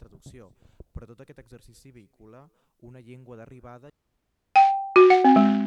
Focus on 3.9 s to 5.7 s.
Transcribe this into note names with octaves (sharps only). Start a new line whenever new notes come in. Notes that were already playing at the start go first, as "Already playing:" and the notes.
G5
F#4
F#5
C4
G#3